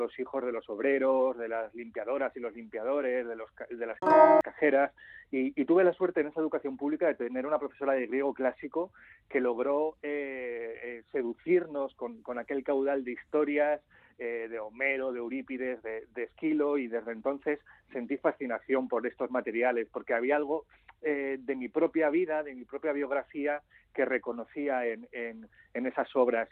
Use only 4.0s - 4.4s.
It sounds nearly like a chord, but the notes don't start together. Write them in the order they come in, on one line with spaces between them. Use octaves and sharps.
F#3 D#4 E3